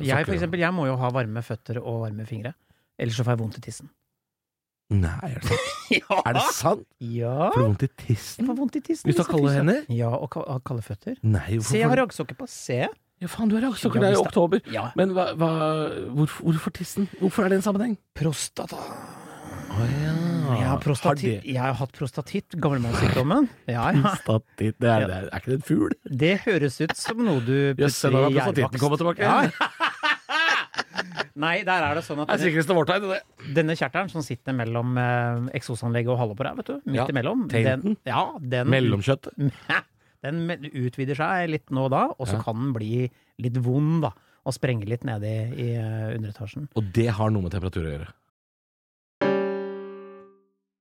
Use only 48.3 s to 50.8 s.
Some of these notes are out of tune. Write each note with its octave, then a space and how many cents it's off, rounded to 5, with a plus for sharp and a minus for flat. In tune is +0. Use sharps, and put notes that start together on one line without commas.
G3 +0 C#4 +0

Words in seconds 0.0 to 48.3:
Jeg, for eksempel, jeg må jo ha varme føtter og varme fingre. Ellers så får jeg vondt i tissen. Nei, er det sant? Ja! Er det sant? Ja! Får du vondt i Jeg tissen? får vondt i tissen. Hvis du har kalde hender? Ja, og ka- kalde føtter. Nei, Se, jeg har raggsokker på. Se. Ja, faen, du har raggsokker. Det er jo oktober. Ja. Men hva, hva hvorfor, hvorfor tissen? Hvorfor er det en sammenheng? Prostata. Å ja. Jeg har, prostatitt. jeg har hatt prostatitt, gamlemannssykdommen. Ja, ja. Prostatitt, det er, det er, er ikke det en fugl? Det høres ut som noe du Jøss, putter da har prostatitten kommet tilbake. Ja. Nei, der er det sånn at Det er denne, sikreste vårtegn, det. denne kjertelen som sitter mellom eh, eksosanlegget og halvåret, vet du, midt Ja, imellom, den, ja, den, Mellomkjøttet. den utvider seg litt nå og da, og så Ja. kan den bli litt vond, da. Og sprenge litt nede i, i eh, underetasjen. Og det har noe med temperatur å gjøre.